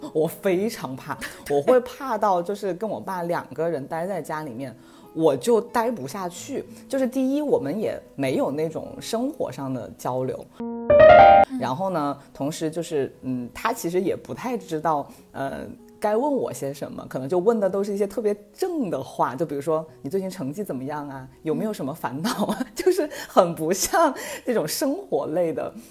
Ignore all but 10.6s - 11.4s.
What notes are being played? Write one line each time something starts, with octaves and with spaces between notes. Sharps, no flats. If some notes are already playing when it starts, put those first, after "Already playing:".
Already playing: A#3
D5
D#5
F5
G5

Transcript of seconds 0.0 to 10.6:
我非常怕，我会怕到就是跟我爸两个人待在家里面。我就待不下去，就是第一，我们也没有那种生活上的交流，